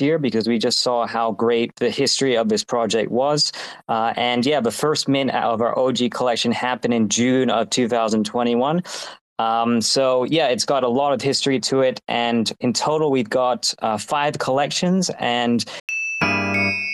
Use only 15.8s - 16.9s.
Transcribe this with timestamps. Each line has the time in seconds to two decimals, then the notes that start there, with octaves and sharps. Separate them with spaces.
15.89 E7
16.21 G2 G3 A#3 E4 G#4 D#7
16.54 C#7